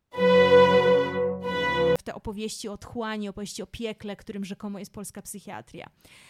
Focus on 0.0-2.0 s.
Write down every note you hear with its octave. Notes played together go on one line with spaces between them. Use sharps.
F#2 C#3 F#3 B4
D#2 C#3 F3 B4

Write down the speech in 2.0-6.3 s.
w te opowieści o tchłani, opowieści o piekle, którym rzekomo jest polska psychiatria.